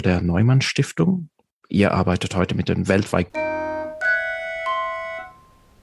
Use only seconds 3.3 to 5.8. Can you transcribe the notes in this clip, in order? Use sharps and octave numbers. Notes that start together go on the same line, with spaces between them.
F2 D#4 D#5 D7
E5 F#5 F#6 G#6
C6